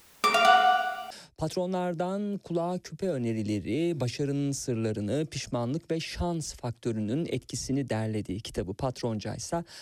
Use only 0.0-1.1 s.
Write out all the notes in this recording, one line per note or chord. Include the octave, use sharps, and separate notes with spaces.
D6
F5
F#5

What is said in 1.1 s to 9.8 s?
Patronlardan kulağa küpe önerileri, başarının sırlarını, pişmanlık ve şans faktörünün etkisini derlediği kitabı Patronca ise